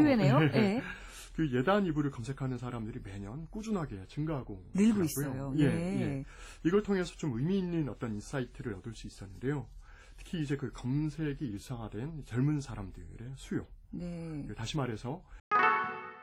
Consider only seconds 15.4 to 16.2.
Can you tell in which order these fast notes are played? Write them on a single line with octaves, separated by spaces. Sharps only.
G#4 B3 F#4 A4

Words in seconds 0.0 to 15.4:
의외네요. 예. 예. 그 예단 이불을 검색하는 사람들이 매년 꾸준하게 증가하고 늘고. 있어요. 예, 네. 예. 이걸 통해서 좀 의미 있는 어떤 insight를 얻을 수 있었는데요. 특히 이제 그 검색이 일상화된 젊은 사람들의 수요. 네. 그 다시 말해서